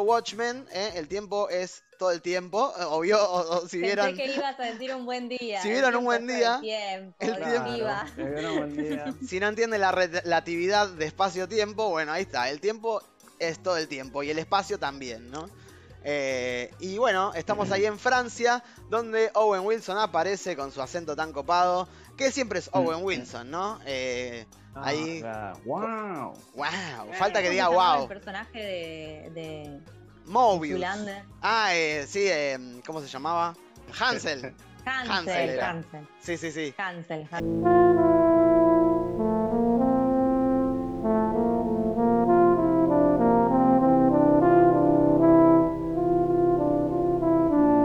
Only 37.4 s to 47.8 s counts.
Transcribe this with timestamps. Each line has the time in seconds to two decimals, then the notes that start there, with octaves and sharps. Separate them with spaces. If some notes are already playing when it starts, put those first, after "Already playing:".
Already playing: A2 E3
37.63 F4
37.94 E4
38.25 A#2 F3
39.18 A3
39.49 A#3
39.78 C4
40.09 A2 F3
41.02 A3
41.33 A#3
41.64 A3
41.95 C3 F3 A#3
42.26 F4
42.56 E4
42.87 D4
43.18 A#3
43.49 C4
43.79 C3 E3 C4
44.11 D4
44.41 F4
44.73 D4
45.18 E4
45.64 C3 E3
45.95 F4
46.27 F4
46.58 D4
46.88 F4
47.19 E4
47.49 A#2 F3 D4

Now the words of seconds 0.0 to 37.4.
Watchmen, eh, el tiempo es todo el tiempo. eh, O vio o, o si Pensé vieron... que ibas a decir un buen día. Si vieron un buen día, tiempo, el tiempo- buen día. Si no entienden la relatividad de espacio-tiempo, bueno, ahí está. El tiempo es todo el tiempo y el espacio también, ¿no? Eh, y bueno, estamos ahí en Francia, donde Owen Wilson aparece con su acento tan copado, que siempre es Owen Wilson, ¿no? Eh, ahí, Ah, wow. wow, falta que ¿Cómo diga wow. El personaje de, de Mobius. Zoolander? Ah, eh, sí, eh, ¿cómo se llamaba? Hansel. Hansel Hansel, era. Hansel, Sí, sí, sí. Hansel, Hansel.